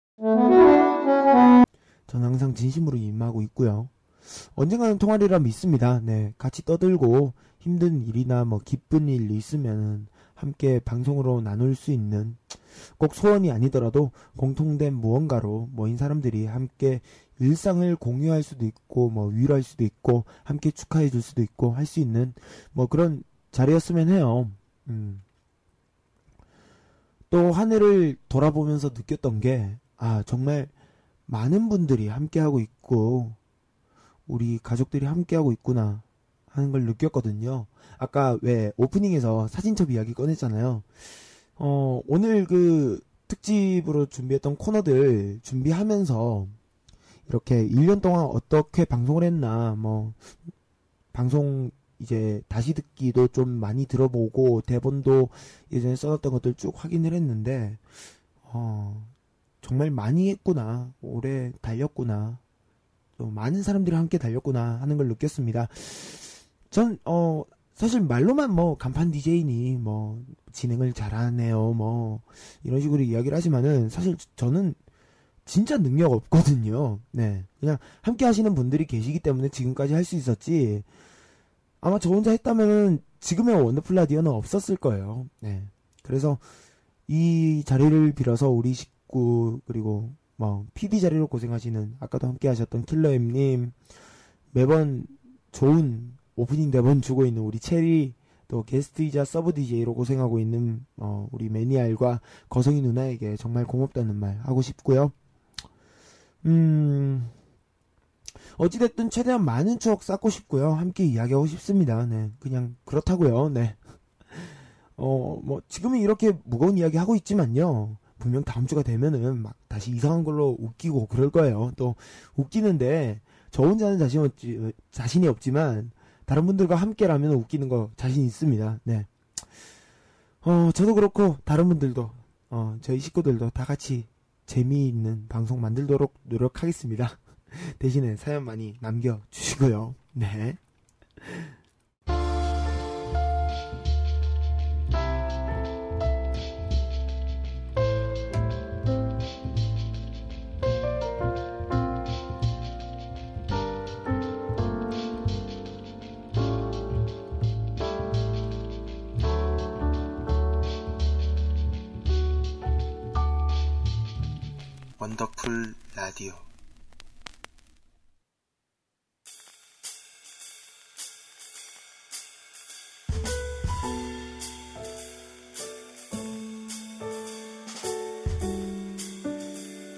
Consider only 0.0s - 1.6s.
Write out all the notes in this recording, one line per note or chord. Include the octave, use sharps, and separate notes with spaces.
A3
B3
F#4
E4
D4
C#4
C#4
B3